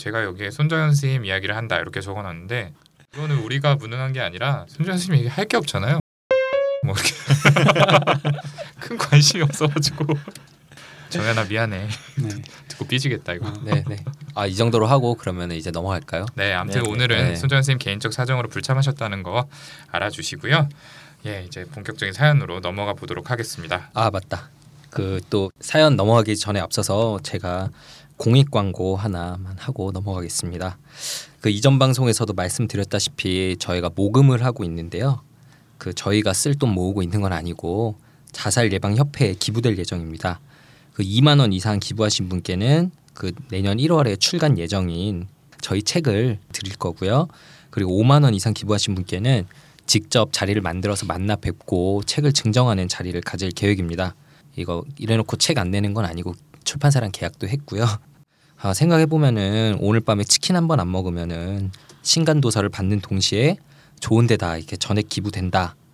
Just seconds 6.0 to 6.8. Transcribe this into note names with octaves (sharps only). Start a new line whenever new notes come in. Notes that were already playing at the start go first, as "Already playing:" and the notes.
C5
C#5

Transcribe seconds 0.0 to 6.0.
제가 여기에 손정현 선생님 이야기를 한다 이렇게 적어놨는데 이거는 우리가 무능한 게 아니라 손정현 선생님 얘기 할게 없잖아요.